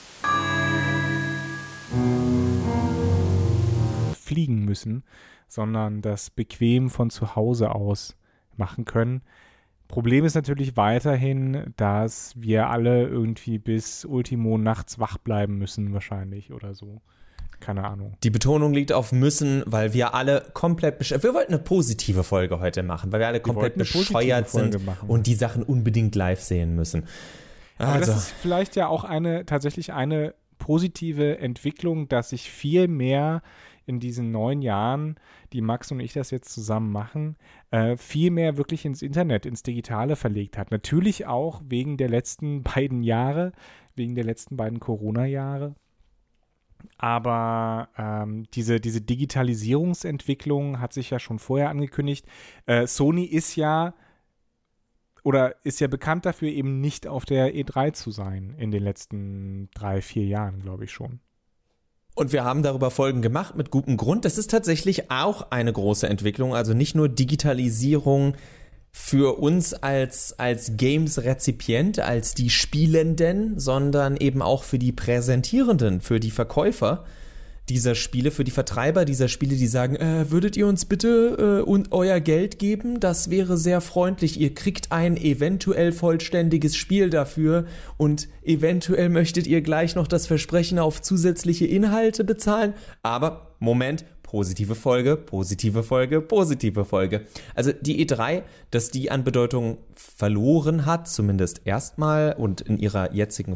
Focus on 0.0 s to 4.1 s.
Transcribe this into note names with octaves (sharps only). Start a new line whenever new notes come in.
G2 C#3 E4 D6 G#6
D#2 B2
F#2
E2 A#3
F#1 F#2
A#2
D#2 A2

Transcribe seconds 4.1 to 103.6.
fliegen müssen, sondern das bequem von zu Hause aus machen können. Problem ist natürlich weiterhin, dass wir alle irgendwie bis Ultimo nachts wach bleiben müssen, wahrscheinlich oder so. Keine Ahnung. Die Betonung liegt auf müssen, weil wir alle komplett bescheuert Wir wollten eine positive Folge heute machen, weil wir alle wir komplett bescheuert sind und die Sachen unbedingt live sehen müssen. Also. Aber das ist vielleicht ja auch eine tatsächlich eine positive Entwicklung, dass sich viel mehr in diesen neun Jahren, die Max und ich das jetzt zusammen machen, äh, viel mehr wirklich ins Internet, ins Digitale verlegt hat. Natürlich auch wegen der letzten beiden Jahre, wegen der letzten beiden Corona-Jahre. Aber ähm, diese, diese Digitalisierungsentwicklung hat sich ja schon vorher angekündigt. Äh, Sony ist ja oder ist ja bekannt dafür, eben nicht auf der E3 zu sein in den letzten drei, vier Jahren, glaube ich schon. Und wir haben darüber Folgen gemacht mit gutem Grund. Das ist tatsächlich auch eine große Entwicklung. Also nicht nur Digitalisierung für uns als, als Games-Rezipient, als die Spielenden, sondern eben auch für die Präsentierenden, für die Verkäufer dieser Spiele, für die Vertreiber dieser Spiele, die sagen, äh, würdet ihr uns bitte äh, und euer Geld geben? Das wäre sehr freundlich. Ihr kriegt ein eventuell vollständiges Spiel dafür und eventuell möchtet ihr gleich noch das Versprechen auf zusätzliche Inhalte bezahlen. Aber Moment, positive Folge, positive Folge, positive Folge. Also die E3, dass die an Bedeutung verloren hat, zumindest erstmal und in ihrer jetzigen